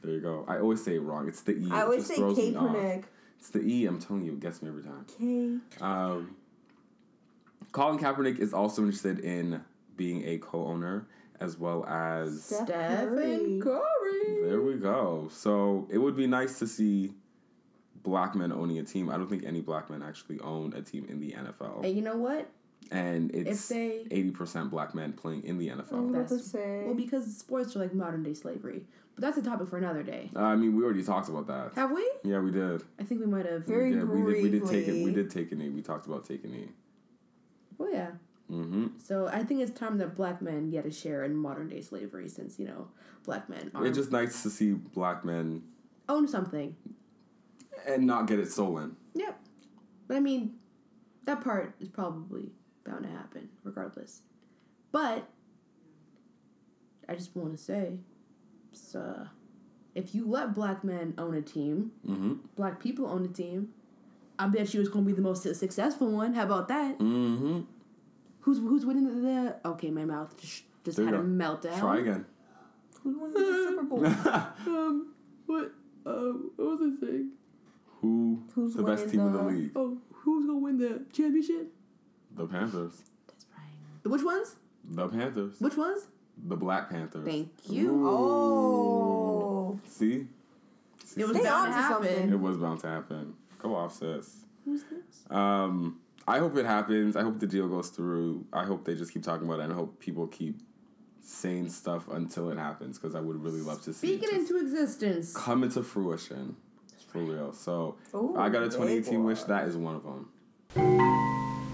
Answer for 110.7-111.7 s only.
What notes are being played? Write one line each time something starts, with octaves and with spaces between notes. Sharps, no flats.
C3 D#3 G#3 F#4 G5
C4 A#5 C6 B6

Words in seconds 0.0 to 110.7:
There you go. I always say it wrong. It's the E. I It always just say throws me off. Kaepernick. It's the E. I'm telling you, it gets me every time. K. Um, Colin Kaepernick is also interested in being a co-owner as well as. Steph Stephen Curry. Curry. There we go. So it would be nice to see black men owning a team. I don't think any black men actually own a team in the NFL, And you know what? and it's eighty percent black men playing in the NFL. I'm about to That's- say. Well, because sports are like modern day slavery. But that's a topic for another day. Uh, I mean, we already talked about that. Have we? Yeah, we did. I think we might have. Very we did. We did. We did take it. We did take a knee. We talked about taking a knee. Oh, yeah. Mm-hmm. So I think it's time that black men get a share in modern day slavery since, you know, black men are It's just nice to see black men own something. and not get it stolen. Yep. But I mean, that part is probably bound to happen regardless. But I just want to say, so, if you let black men own a team, Mm-hmm. black people own a team, I bet you it's going to be the most successful one. How about that? Mm-hmm. Who's who's winning the, the Okay, my mouth just just There you had a go. meltdown. Try again. Who won the Super Bowl? Um, what? Um, what was I saying? Who Who's the best winning team in the- the league? Oh, who's gonna win the championship? The Panthers. That's right. Which ones? The Panthers. Which ones? The Black Panthers. Thank you. Ooh. Oh. See? See? It was Stay bound to on to something. happen. It was bound to happen. Go off, sis. Who's this? Um, I hope it happens. I hope the deal goes through. I hope they just keep talking about it, and I hope people keep saying stuff until it happens because I would really love to see Speak it it into existence. come into fruition. For real. So Ooh, I got a 2018 wish. That is one of them.